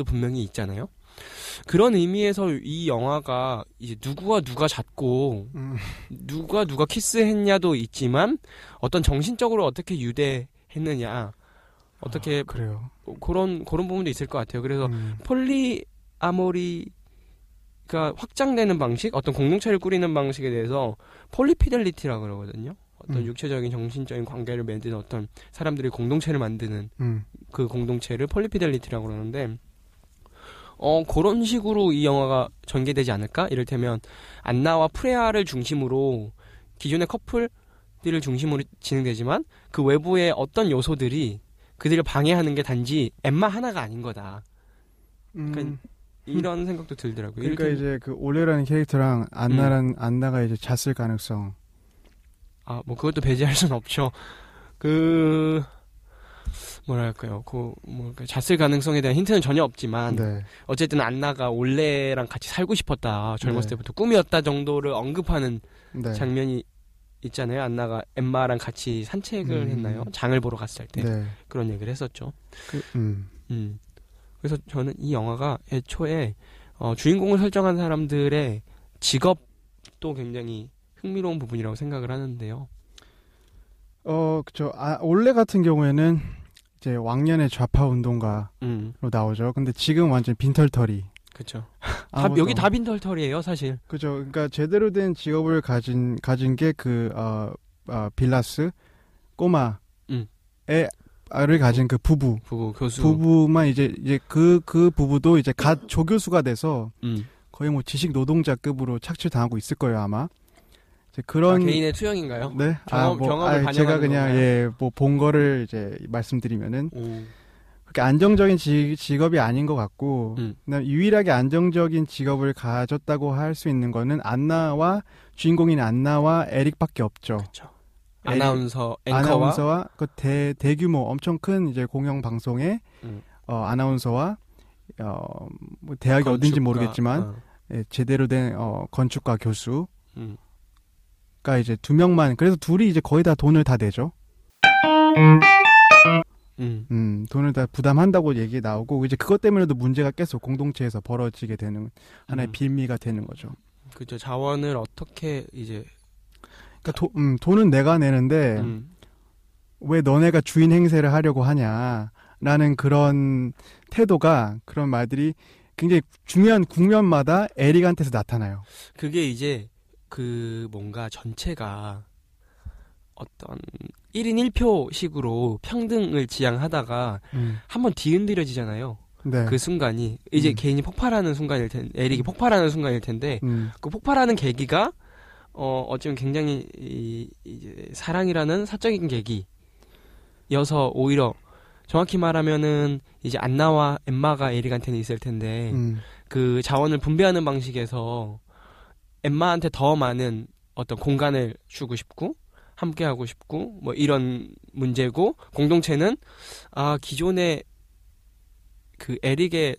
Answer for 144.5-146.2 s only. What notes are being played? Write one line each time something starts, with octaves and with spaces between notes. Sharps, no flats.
G5
D#4
D#3
G4
A5
D#5
E3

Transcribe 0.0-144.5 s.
분명히 있잖아요. 그런 의미에서 이 영화가 이제 누구와 누가 잤고 음, 누가 누가 키스했냐도 있지만 어떤 정신적으로 어떻게 유대했느냐 어떻게 아, 그래요. 그런 그런 부분도 있을 것 같아요. 그래서 음, polyamory가 확장되는 방식, 어떤 공동체를 꾸리는 방식에 대해서 polyfidelity라고 그러거든요. 어떤 음. 육체적인 정신적인 관계를 맺는 어떤 사람들이 공동체를 만드는 음, 그 공동체를 polyfidelity라고 그러는데 어 그런 식으로 이 영화가 전개되지 않을까? 이를테면 안나와 프레아를 중심으로 기존의 커플들을 중심으로 진행되지만 그 외부의 어떤 요소들이 그들을 방해하는 게 단지 엠마 하나가 아닌 거다. 음. 그러니까 이런 생각도 들더라고요. 그러니까 이를테면- 이제 그 올레라는 캐릭터랑 안나란 안나가 이제 잤을 가능성. 아, 뭐 그것도 배제할 수는 없죠. 그 뭐랄까요, 그 뭐랄까 잤을 가능성에 대한 힌트는 전혀 없지만 네. 어쨌든 안나가 올레랑 같이 살고 싶었다 젊었을 네. 때부터 꿈이었다 정도를 언급하는 네. 장면이 있잖아요. 안나가 엠마랑 같이 산책을 음. 했나요? 장을 보러 갔을 때 네. 그런 얘기를 했었죠. 그, 음. 음. 그래서 저는 이 영화가 애초에 어, 주인공을 설정한 사람들의 직업도 굉장히 흥미로운 부분이라고 생각을 하는데요. 어, 그쵸. 아, 원래 같은 경우에는 이제 왕년의 좌파 운동가로 음, 나오죠. 근데 지금 완전 빈털터리. 그렇 죠. 아무도- 여기 다 빈털털이에요, 사실. 그죠. 그러니까 제대로 된 직업을 가진 가진 게그 어, 어, 빌라스 꼬마의 음. 아를 가진 그 부부. 부부 교수. 부부만 이제 이제 그그 부부도 이제 갓 조교수가 돼서 음. 거의 뭐 지식 노동자급으로 착취 당하고 있을 거예요 아마. 이제 아, 그런 개인의 투영인가요? 네. 경험- 경험을 제가 반영하는 그냥? 예뭐본 거를 이제 말씀드리면은 오. 그렇게 안정적인 지, 직업이 아닌 것 같고 음. 유일하게 안정적인 직업을 가졌다고 할수 있는 거는 안나와 주인공인 안나와 에릭밖에 없죠. 그렇죠. 아나운서 앵커와 아나운서와 그 대, 대규모 엄청 큰 이제 공영 방송의 음. 어, 아나운서와 어, 뭐 대학이 건축가, 어딘지 모르겠지만 어, 예, 제대로 된 어, 건축가 교수가 음. 이제 두 명만 그래서 둘이 이제 거의 다 돈을 다 내죠.